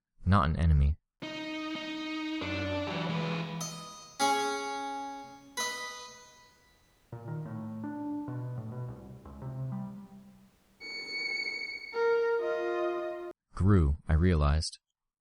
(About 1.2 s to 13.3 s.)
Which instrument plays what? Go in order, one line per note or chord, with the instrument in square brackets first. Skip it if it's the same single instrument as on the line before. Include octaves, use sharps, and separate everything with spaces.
[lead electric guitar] D#4
D#4
[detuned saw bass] F#2 [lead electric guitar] D4
[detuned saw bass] E3 [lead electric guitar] F#3 G4
[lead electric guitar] G#3 B4
[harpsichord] D#5
C#4 G#4 C#5
B4 D#5
[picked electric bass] A#2
D#3
A2
D4
B2
A2
B2
C2
C#2
C3
G3
[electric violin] C#7
A#4
F4 D#5